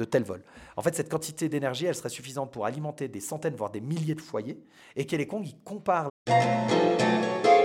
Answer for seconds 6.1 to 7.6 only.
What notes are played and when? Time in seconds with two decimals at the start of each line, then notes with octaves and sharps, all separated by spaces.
6.27 B2 F3 F5 A#5
6.40 F#3 G#3 A3
6.68 E3 F3 G3 D#4 A4
6.99 E3 F#3 A3 D5
7.23 C#5
7.44 G#4 A4 C5 C#5 F5 G5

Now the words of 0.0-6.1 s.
tels vols. En fait, cette quantité d'énergie, elle serait suffisante pour alimenter des centaines, voire des milliers de foyers. Et Kelekong, il compare